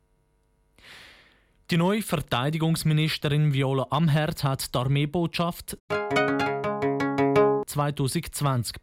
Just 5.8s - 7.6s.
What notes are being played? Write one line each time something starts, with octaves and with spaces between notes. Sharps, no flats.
G#3 F5 G#5
C#3
D#5 F#5
C#4
F5 G#5
C#3
G#3
C#3
C#4
C#3
G#3